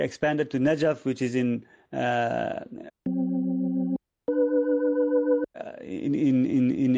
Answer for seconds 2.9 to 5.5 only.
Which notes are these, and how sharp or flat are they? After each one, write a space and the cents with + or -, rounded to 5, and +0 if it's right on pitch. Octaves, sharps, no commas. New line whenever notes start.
F#3 +0 C4 +0
D4 +10 B4 +0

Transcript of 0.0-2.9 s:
expanded to Najaf, which is in uh,